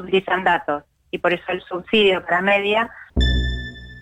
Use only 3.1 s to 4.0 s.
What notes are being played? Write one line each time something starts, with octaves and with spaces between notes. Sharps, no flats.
B1 A6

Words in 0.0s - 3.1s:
utilizan datos y por eso el subsidio para media